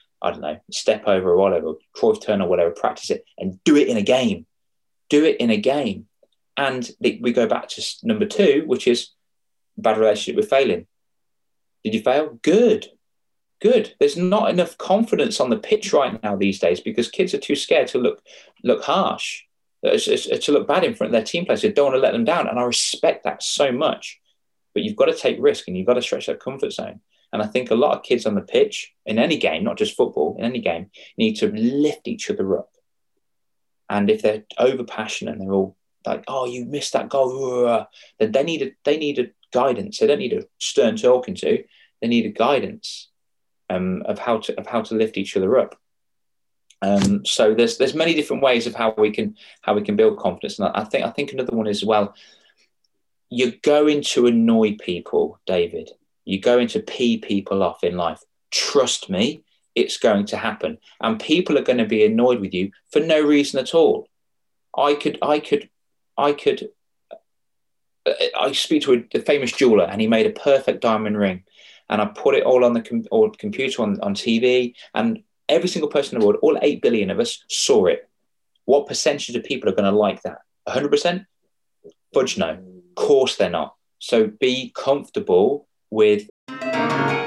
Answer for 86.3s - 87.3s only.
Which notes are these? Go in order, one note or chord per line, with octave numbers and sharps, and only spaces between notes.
C4
E5
B2 D3 A#3 C4 D#4
A2 C#3 F#3 G#3 A#3
A#4 F#5 G#5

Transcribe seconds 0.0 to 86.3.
I don't know, step over or whatever, Cruyff turn or whatever, practice it and do it in a game. Do it in a game. And we go back to number two, which is bad relationship with failing. Did you fail? Good. Good. There's not enough confidence on the pitch right now these days because kids are too scared to look look harsh, uh, to look bad in front of their team players. They don't want to let them down. And I respect that so much. But you've got to take risk and you've got to stretch that comfort zone. And I think a lot of kids on the pitch in any game, not just football, in any game, need to lift each other up. And if they're over passionate and they're all like, "Oh, you missed that goal," then they need a they need a guidance. They don't need a stern talking to. They need a guidance um, of how to of how to lift each other up. Um, so there's there's many different ways of how we can how we can build confidence. And I think I think another one is well. You're going to annoy people, David. You're going to pee people off in life. Trust me, it's going to happen. And people are going to be annoyed with you for no reason at all. I could, I could, I could. I speak to a, a famous jeweler, and he made a perfect diamond ring, and I put it all on the com- or computer on, on TV, and every single person in the world, all eight billion of us, saw it. What percentage of people are going to like that? 100%? Fudge no. Of course they're not. So be comfortable with